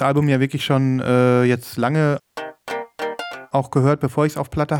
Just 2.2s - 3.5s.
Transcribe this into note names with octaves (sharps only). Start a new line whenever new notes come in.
C3 D#3
C3 G3 A#3
D#3 G3 A#3
F5
C3 F3